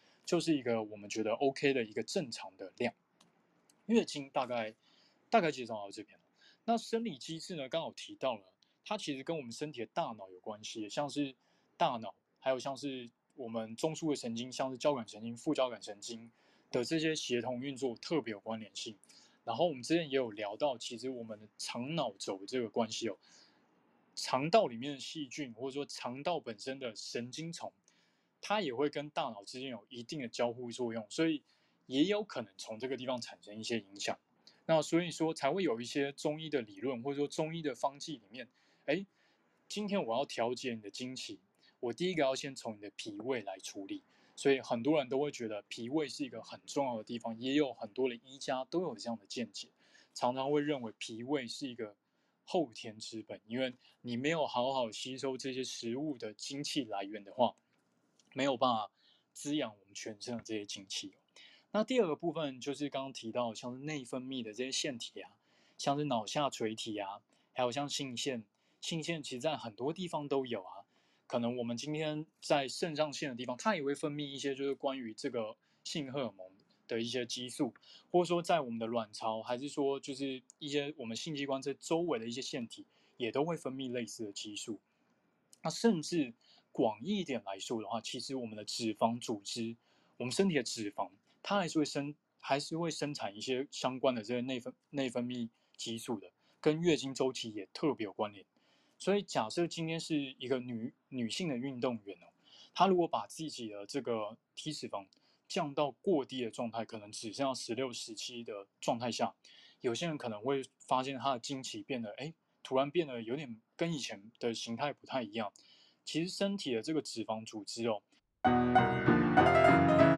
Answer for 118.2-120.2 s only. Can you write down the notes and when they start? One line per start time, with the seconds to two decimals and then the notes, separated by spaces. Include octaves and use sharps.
118.45 E2 B2 F#5
118.75 C2 B2 F#5
119.06 D#2 D3 F3
119.37 F2 C3 F3 F#5
119.46 F5
119.55 E5
119.64 F#2 C#3 E3 F5
119.88 D#5
119.99 C#3 E3 E5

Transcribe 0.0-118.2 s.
就是一个我们觉得 OK 的一个正常的量。月经大概。大概介绍到这边。那生理机制呢？刚好提到了，它其实跟我们身体的大脑有关系，像是大脑，还有像是我们中枢的神经，像是交感神经、副交感神经的这些协同运作特别有关联性。然后我们之前也有聊到，其实我们的肠脑轴这个关系哦，肠道里面的细菌，或者说肠道本身的神经丛，它也会跟大脑之间有一定的交互作用，所以也有可能从这个地方产生一些影响。那所以说才会有一些中医的理论，或者说中医的方剂里面，哎，今天我要调节你的经期，我第一个要先从你的脾胃来处理。所以很多人都会觉得脾胃是一个很重要的地方，也有很多的医家都有这样的见解，常常会认为脾胃是一个后天之本，因为你没有好好吸收这些食物的精气来源的话，没有办法滋养我们全身的这些精气。那第二个部分就是刚刚提到，像是内分泌的这些腺体啊，像是脑下垂体啊，还有像性腺，性腺其实在很多地方都有啊。可能我们今天在肾上腺的地方，它也会分泌一些就是关于这个性荷尔蒙的一些激素，或者说在我们的卵巢，还是说就是一些我们性器官这周围的一些腺体，也都会分泌类似的激素。那甚至广义一点来说的话，其实我们的脂肪组织，我们身体的脂肪。它还是会生，还是会生产一些相关的这个内分内分泌激素的，跟月经周期也特别有关联。所以假设今天是一个女女性的运动员哦，她如果把自己的这个体脂肪降到过低的状态，可能只剩下十六、十七的状态下，有些人可能会发现她的经期变得，哎，突然变得有点跟以前的形态不太一样。其实身体的这个脂肪组织哦，